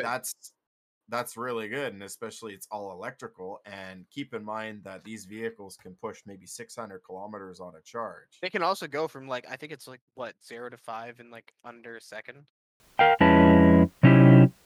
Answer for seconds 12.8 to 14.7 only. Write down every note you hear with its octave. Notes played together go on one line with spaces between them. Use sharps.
A#4 F5 G5
F2 G#3 C#4 E4 B4 A5
C3 F#3 C#4 D#4 E4 G4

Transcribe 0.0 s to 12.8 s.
that's that's really good, and especially it's all electrical. And keep in mind that these vehicles can push maybe six hundred kilometers on a charge. They can also go from like I think it's like what zero to five in like under a second